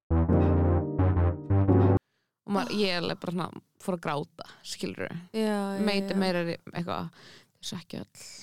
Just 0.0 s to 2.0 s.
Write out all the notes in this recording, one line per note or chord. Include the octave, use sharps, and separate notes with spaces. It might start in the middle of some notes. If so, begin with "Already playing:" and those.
E2
F2 D3 G3 A#3 D#4
F#2
F2
G2
G2 C3 F3 A3 C#4 F#4